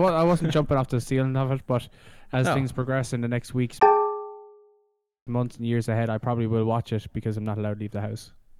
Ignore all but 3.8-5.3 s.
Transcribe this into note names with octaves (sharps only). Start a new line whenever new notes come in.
G#4 G5 A5 D6